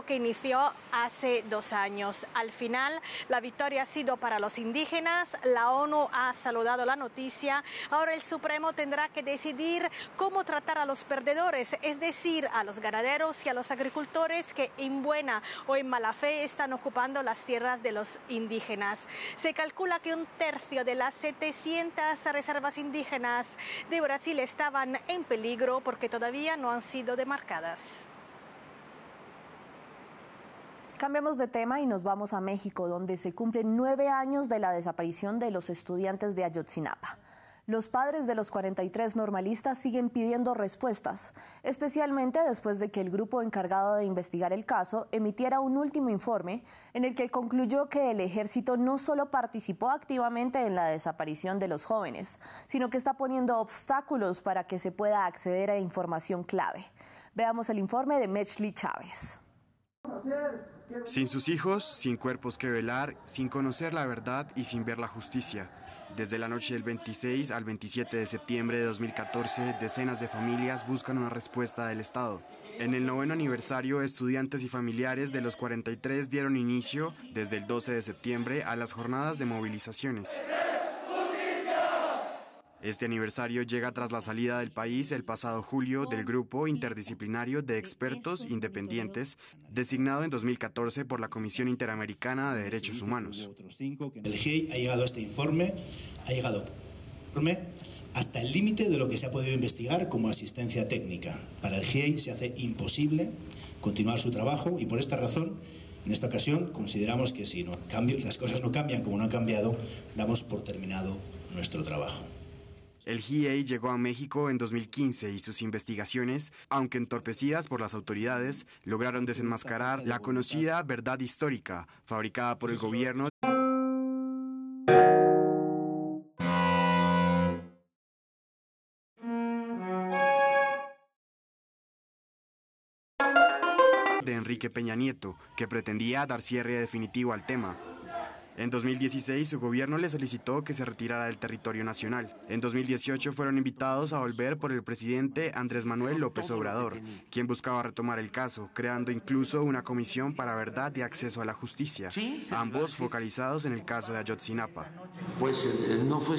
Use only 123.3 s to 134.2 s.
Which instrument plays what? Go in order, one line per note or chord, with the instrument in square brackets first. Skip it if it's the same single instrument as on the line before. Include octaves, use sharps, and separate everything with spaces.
[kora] C4
D#3 F#3
[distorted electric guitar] F2 [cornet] B4
[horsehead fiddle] A#3
F#3
C#5 G#5
[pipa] C#4
F5
C#3
F4
C5
G4
G4